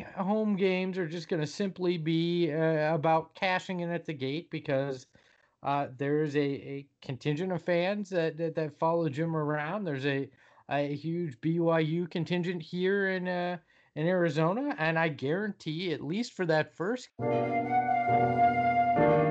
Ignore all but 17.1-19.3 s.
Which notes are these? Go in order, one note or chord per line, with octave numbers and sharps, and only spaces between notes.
B2 A#3 D4 F#4 F5
F5
F#5
F5
B2 A#3 D4 F#4
D#3 A#3 D4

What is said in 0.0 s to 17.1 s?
home games are just going to simply be uh, about cashing in at the gate because uh, there's a, a contingent of fans that, that, that follow Jim around. There's a a huge BYU contingent here in uh, in Arizona, and I guarantee, at least for that first